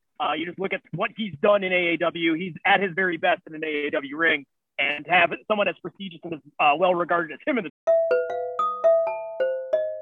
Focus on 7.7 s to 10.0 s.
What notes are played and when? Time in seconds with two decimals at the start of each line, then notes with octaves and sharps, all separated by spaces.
7.87 E5
8.11 B4
8.30 F5
8.59 D#6
8.84 E5
9.07 A5
9.40 C5
9.73 D#5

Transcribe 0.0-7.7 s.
Uh, you just look at what he's done in AAW. He's at his very best in an AAW ring. And to have someone as prestigious and as uh, well regarded as him in the